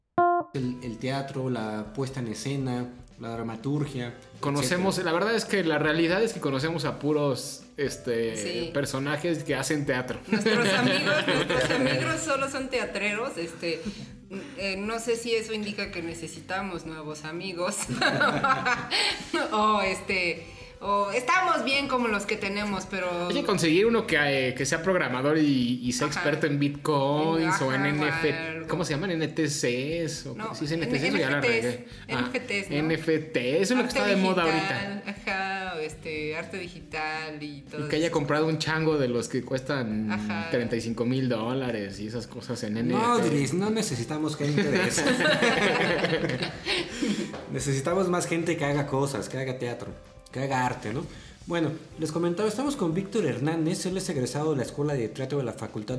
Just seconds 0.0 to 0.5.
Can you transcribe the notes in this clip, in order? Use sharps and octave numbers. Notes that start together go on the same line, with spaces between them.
F4